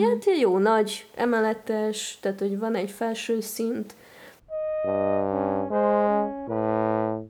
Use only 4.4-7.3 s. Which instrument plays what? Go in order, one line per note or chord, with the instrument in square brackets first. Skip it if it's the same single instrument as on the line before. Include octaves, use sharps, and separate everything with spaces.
[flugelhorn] D#5
[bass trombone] G2
[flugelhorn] C#4
[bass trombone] G#3 [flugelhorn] C5
[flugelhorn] C#4
[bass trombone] A2 [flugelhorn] B4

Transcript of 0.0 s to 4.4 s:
Ilyen jó nagy, emeletes, tehát hogy van egy felső szint,